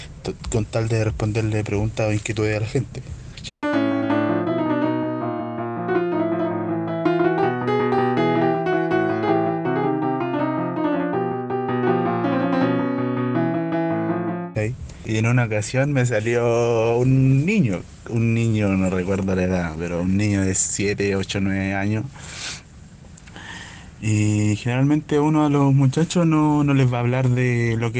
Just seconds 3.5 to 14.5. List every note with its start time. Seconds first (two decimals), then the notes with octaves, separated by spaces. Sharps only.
3.63 D4
3.73 A2 C#4
3.91 A2
4.02 C#4
4.10 A2 D4
4.28 F3
4.46 B2 E4
4.58 D#4
4.65 B2 D4
4.82 B2 D#4
5.02 B2
5.21 A#2
5.39 A#2
5.58 A#2
5.76 F3
5.88 F#4
5.95 F3 F4
6.12 A2 D#4
6.19 E4
6.32 F3
6.39 E4
6.44 D#4
6.50 A2
6.68 E3
6.87 E3 E4
7.05 E3 F4
7.19 F4
7.24 E3 F#4
7.38 G4
7.43 B2 F#4
7.61 B2
7.67 G#4
7.79 B2
7.92 G4
7.98 B2
8.17 E3 G#4
8.35 E3
8.41 G4
8.54 E3
8.66 F#4
8.72 E3
8.91 A2 F#4
9.09 A2
9.23 G#4
9.28 E3 G4
9.46 E3
9.65 C3 F#4
9.76 G#4
9.83 D#3 G4
10.02 C3 G4
10.20 C3 F4
10.33 D4
10.39 C3 D#4
10.57 F3
10.76 F3 D#4
10.84 D4
10.92 F3 C#4
11.00 D4
11.13 B2 G4
11.31 B2
11.50 B2 G4
11.68 B2
11.83 F#4
11.87 F3 G4
12.05 A#2
12.24 F3 C#4
12.32 C4
12.40 F3 C#4
12.52 C4
12.61 B2 C#4
12.79 B2
12.98 B2
13.16 B2
13.35 E3
13.54 E3
13.72 E3
13.90 A2
14.09 F3
14.27 F3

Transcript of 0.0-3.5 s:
con tal de responderle preguntas o inquietudes a la gente.